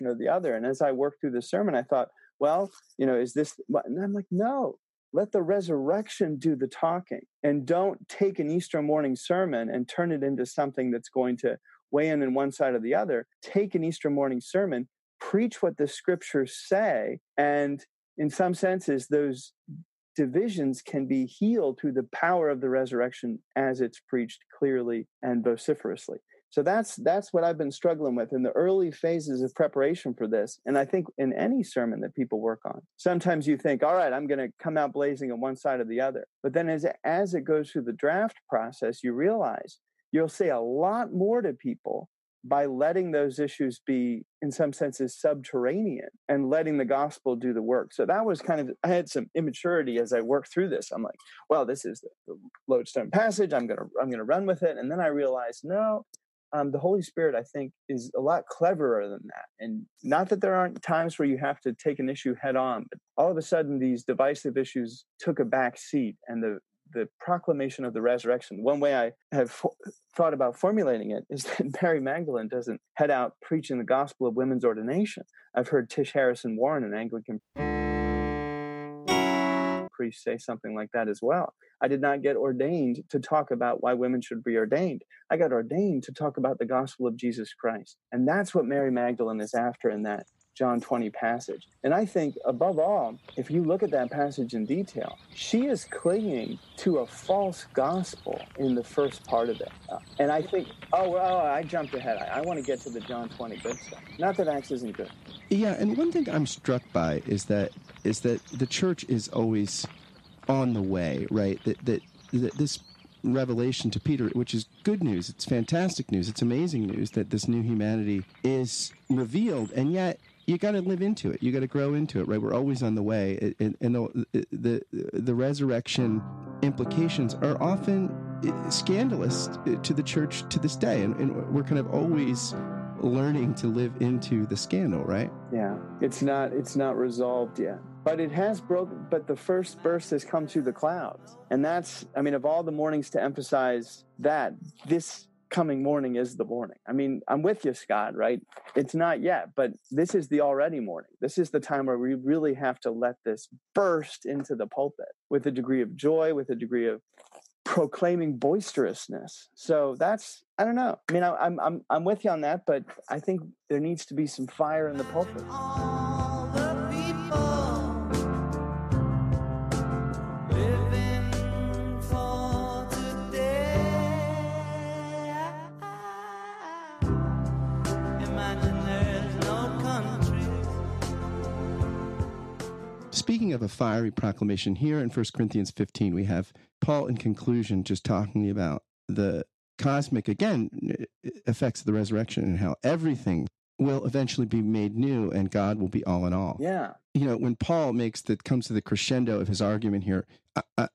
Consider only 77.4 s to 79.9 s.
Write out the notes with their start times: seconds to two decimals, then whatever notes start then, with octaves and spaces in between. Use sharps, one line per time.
77.57 C#2 D3
79.08 F#3 C#4 E4 F#4 A#4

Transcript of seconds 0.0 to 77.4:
or the other. And as I worked through the sermon, I thought, well, you know, is this, and I'm like, no, let the resurrection do the talking. And don't take an Easter morning sermon and turn it into something that's going to weigh in on one side or the other. Take an Easter morning sermon, preach what the scriptures say, and in some senses, those divisions can be healed through the power of the resurrection as it's preached clearly and vociferously. So that's that's what I've been struggling with in the early phases of preparation for this. And I think in any sermon that people work on, sometimes you think, all right, I'm going to come out blazing on one side or the other. But then as as it goes through the draft process, you realize you'll say a lot more to people by letting those issues be, in some senses, subterranean and letting the gospel do the work. So that was kind of, I had some immaturity as I worked through this. I'm like, well, this is the, the lodestone passage. I'm to, I'm to run with it. And then I realized, no, um, the Holy Spirit, I think, is a lot cleverer than that. And not that there aren't times where you have to take an issue head on, but all of a sudden these divisive issues took a back seat and the the proclamation of the resurrection. One way I have thought about formulating it is that Mary Magdalene doesn't head out preaching the gospel of women's ordination. I've heard Tish Harrison Warren, an Anglican